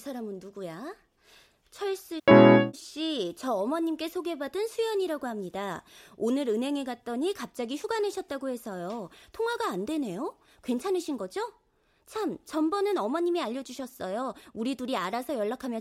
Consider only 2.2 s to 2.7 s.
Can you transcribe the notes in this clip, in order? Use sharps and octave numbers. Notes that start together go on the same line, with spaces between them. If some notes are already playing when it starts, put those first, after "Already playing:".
B2 G#3 C#4 E4 C#5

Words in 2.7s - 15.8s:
씨, 저 어머님께 소개받은 수연이라고 합니다. 오늘 은행에 갔더니 갑자기 휴가 내셨다고 해서요. 통화가 안 되네요. 괜찮으신 거죠? 참, 전번은 어머님이 알려주셨어요. 우리 둘이 알아서 연락하며